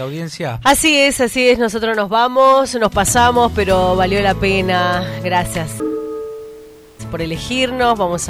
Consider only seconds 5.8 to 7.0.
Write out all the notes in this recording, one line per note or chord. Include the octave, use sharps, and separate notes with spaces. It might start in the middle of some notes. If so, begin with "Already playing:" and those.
Already playing: D#4 A4 D5